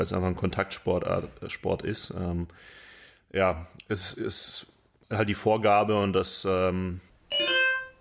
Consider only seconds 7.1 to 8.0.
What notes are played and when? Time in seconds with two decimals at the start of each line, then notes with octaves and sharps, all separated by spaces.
7.32 D5
7.40 F4
7.47 C5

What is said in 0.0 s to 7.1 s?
es einfach ein Kontaktsport äh, Sport ist. Ähm, ja, es ist halt die Vorgabe und das ähm,